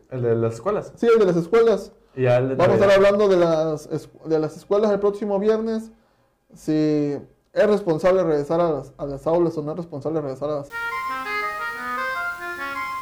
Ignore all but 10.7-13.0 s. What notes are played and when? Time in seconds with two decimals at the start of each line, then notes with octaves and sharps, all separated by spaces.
10.72 A#4
10.92 C6
11.10 C4
11.26 G#4
11.43 D#5
11.60 A#4
11.76 B3
11.97 C5
12.16 F5
12.40 F4
12.59 C#4
12.76 C6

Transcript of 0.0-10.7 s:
¿El de las escuelas? Sí, el de las escuelas. Y el de Vamos a estar hablando de las, de las escuelas el próximo viernes. Si es responsable regresar a las, a las aulas o no es responsable regresar a las